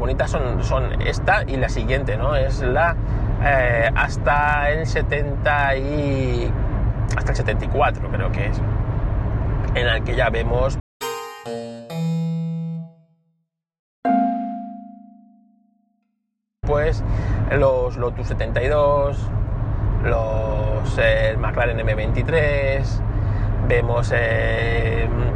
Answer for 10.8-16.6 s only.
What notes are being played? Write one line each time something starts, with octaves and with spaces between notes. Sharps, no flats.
G#4 A#4 G5 G#5 A#5 C6
A#2
E3
G#3 A#3 C4 F5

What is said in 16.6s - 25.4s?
pues los Lotus 72 los eh, McLaren M23 vemos eh,